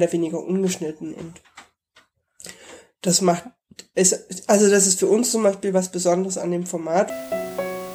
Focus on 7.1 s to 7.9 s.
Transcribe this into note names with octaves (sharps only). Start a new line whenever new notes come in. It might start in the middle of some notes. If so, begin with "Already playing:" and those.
Already playing: C4 E5
F#3 E5
F#3 C#5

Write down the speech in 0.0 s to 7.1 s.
oder weniger ungeschnitten und das macht ist, also das ist für uns zum Beispiel was Besonderes an dem Format